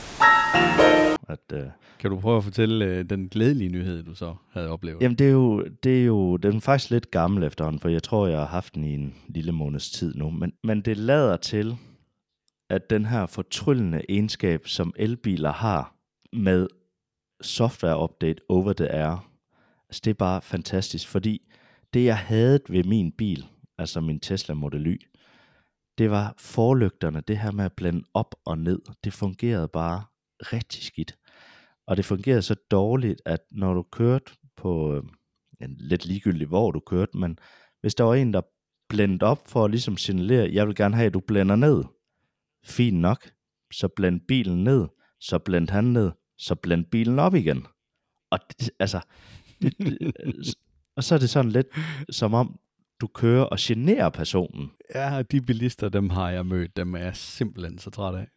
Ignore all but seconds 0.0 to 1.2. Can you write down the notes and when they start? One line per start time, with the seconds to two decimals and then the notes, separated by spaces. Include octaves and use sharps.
0.20 A5 A#5 E6 G#6 A#6
0.54 D#2 F3 F4 E7 F7
0.78 D#4 A4 A#4 C5 D#5